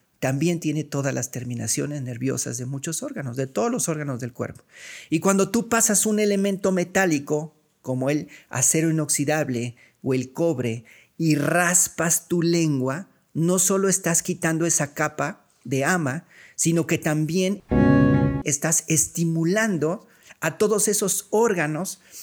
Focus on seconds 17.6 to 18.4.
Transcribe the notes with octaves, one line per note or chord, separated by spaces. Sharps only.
G1 C#2 B2 C#4